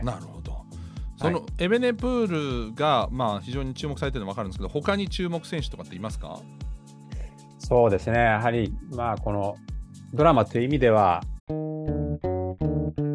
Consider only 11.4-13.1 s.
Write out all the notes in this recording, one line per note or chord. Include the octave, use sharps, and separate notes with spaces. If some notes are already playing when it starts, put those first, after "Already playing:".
D#3
D#2 D3
F#2 F#3
D#2 D3 D#3
D3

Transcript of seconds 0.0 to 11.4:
なるほど。そのエベネプールが、まあ、非常に注目されてるの分かるんですけど他に注目選手とかっていますか？そうですね、やはり、まあ、このドラマという意味では、